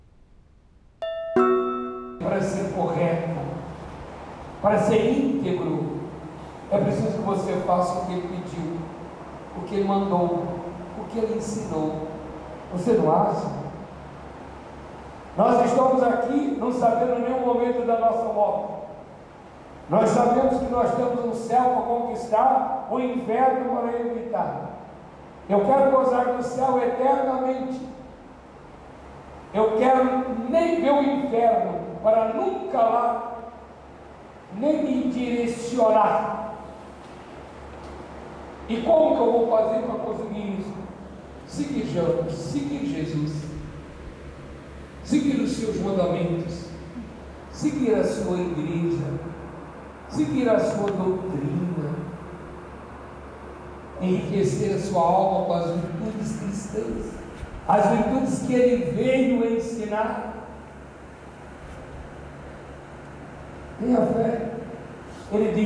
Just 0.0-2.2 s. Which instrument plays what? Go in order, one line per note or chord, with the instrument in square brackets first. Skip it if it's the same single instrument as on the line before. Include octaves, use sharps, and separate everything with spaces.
[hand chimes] E5
[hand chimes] B3 E6 [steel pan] F#4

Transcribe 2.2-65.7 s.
para ser correto, para ser íntegro, é preciso que você faça o que ele pediu, o que ele mandou, o que ele ensinou. Você não acha? Nós estamos aqui não sabendo nenhum momento da nossa morte. Nós sabemos que nós temos um céu para conquistar, um inferno para evitar. Eu quero gozar do céu eternamente. Eu quero nem ver o inferno para nunca lá nem me direcionar. E como que eu vou fazer para conseguir isso? Seguir seguir Jesus, seguir os seus mandamentos, seguir a sua igreja, seguir a sua doutrina, enriquecer a sua alma com as virtudes cristãs, as virtudes que ele veio ensinar. Tenha fé. Ele